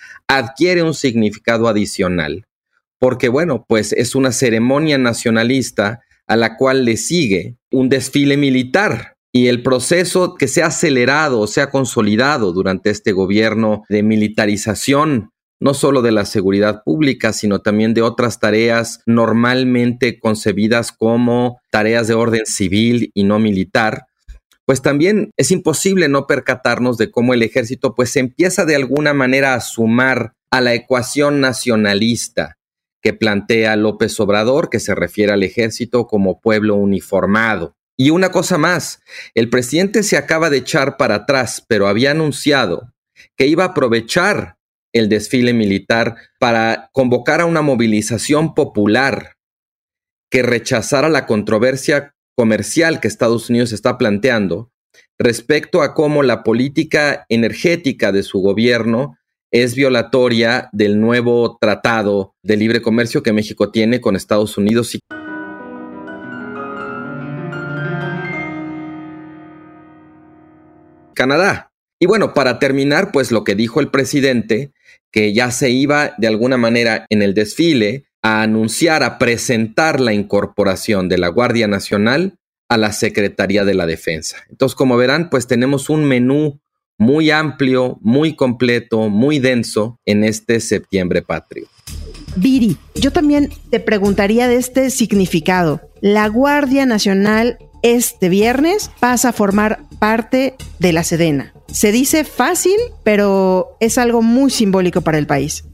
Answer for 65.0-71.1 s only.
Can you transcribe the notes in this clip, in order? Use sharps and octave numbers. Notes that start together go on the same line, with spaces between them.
D#4 F#6
G3
D#4
B3
D#4
G3
E4 F#6
B2
F6
G#3
C#4 D#6
G#3 F6
E6
B2
D3
D3
F3
D3 F6
D3
G6
F3
F#3 G6
F#3
C7
D#4